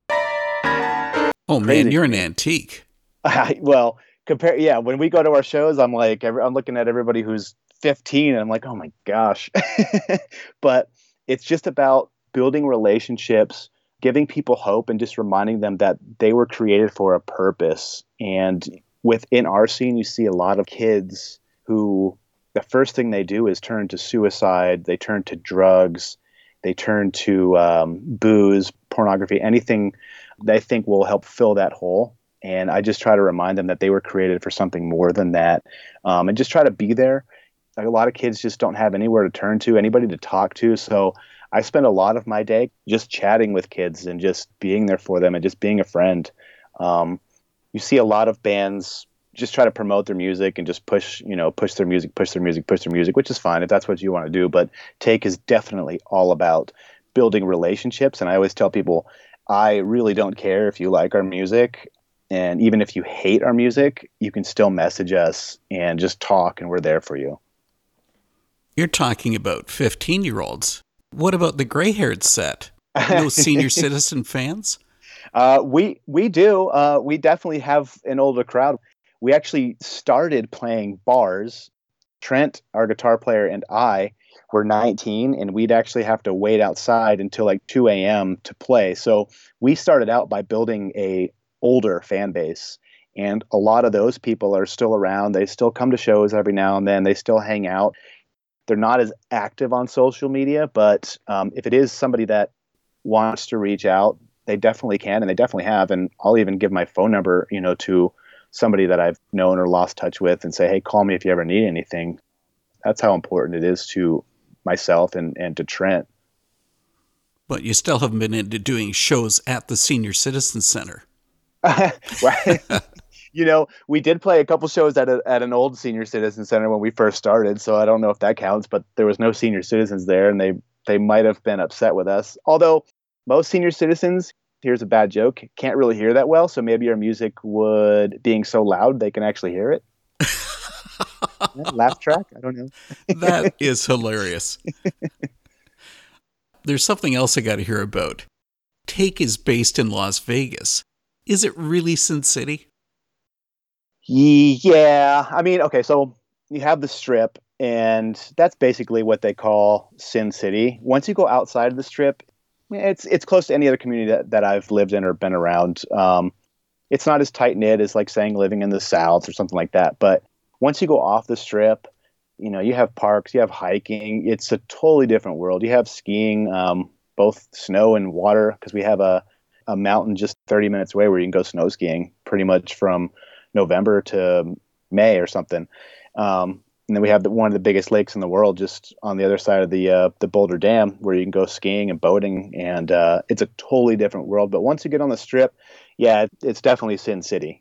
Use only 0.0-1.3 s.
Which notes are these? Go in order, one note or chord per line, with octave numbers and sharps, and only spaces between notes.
D5 E5 A#5 B5 A#6
D#2 C#4 A#4 B5 G#6 A#6
F#5 A5
D4 D#4 A4 A#4 C5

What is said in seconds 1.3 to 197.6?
Oh Crazy. man, you're an antique. well, compare yeah, when we go to our shows, I'm like every, I'm looking at everybody who's 15 and I'm like, "Oh my gosh." but it's just about building relationships, giving people hope and just reminding them that they were created for a purpose. And within our scene, you see a lot of kids who the first thing they do is turn to suicide, they turn to drugs, they turn to um, booze, pornography, anything they think will help fill that hole. And I just try to remind them that they were created for something more than that, um, and just try to be there. Like a lot of kids just don't have anywhere to turn to, anybody to talk to. So I spend a lot of my day just chatting with kids and just being there for them and just being a friend. Um, you see a lot of bands just try to promote their music and just push, you know, push their music, push their music, push their music, which is fine if that's what you want to do. But Take is definitely all about building relationships. And I always tell people, I really don't care if you like our music. And even if you hate our music, you can still message us and just talk, and we're there for you. You're talking about 15 year olds. What about the gray haired set? No senior citizen fans? Uh, we we do. Uh, we definitely have an older crowd. We actually started playing bars. Trent, our guitar player, and I were 19, and we'd actually have to wait outside until like 2 a.m. to play. So we started out by building a older fan base, and a lot of those people are still around. They still come to shows every now and then. They still hang out. They're not as active on social media, but um, if it is somebody that wants to reach out, they definitely can, and they definitely have. And I'll even give my phone number, you know, to somebody that I've known or lost touch with, and say, "Hey, call me if you ever need anything." That's how important it is to myself and and to Trent. But you still haven't been into doing shows at the Senior Citizen Center. you know, we did play a couple shows at a, at an old senior citizen center when we first started, so I don't know if that counts. But there was no senior citizens there, and they they might have been upset with us. Although most senior citizens, here's a bad joke, can't really hear that well, so maybe our music would being so loud they can actually hear it. yeah, laugh track, I don't know. that is hilarious. There's something else I got to hear about. Take is based in Las Vegas. Is it really Sin City? Yeah, I mean, okay, so you have the strip, and that's basically what they call Sin City. Once you go outside of the strip, it's it's close to any other community that, that I've lived in or been around. Um, it's not as tight knit as like saying living in the South or something like that. But once you go off the strip, you know you have parks, you have hiking. It's a totally different world. You have skiing, um, both snow and water, because we have a a mountain just 30 minutes away where you can go snow skiing pretty much from November to May or something. Um, and then we have the, one of the biggest lakes in the world just on the other side of the uh, the Boulder Dam, where you can go skiing and boating, and uh, it's a totally different world. But once you get on the Strip, yeah, it's definitely Sin City.